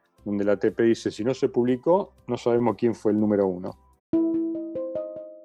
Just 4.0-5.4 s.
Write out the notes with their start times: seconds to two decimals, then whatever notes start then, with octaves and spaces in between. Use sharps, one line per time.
4.13 E4
4.34 E4
4.55 D#5
4.75 C5
4.95 D#5
5.16 D#5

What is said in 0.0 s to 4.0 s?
donde la ATP dice, si no se publicó, no sabemos quién fue el número uno.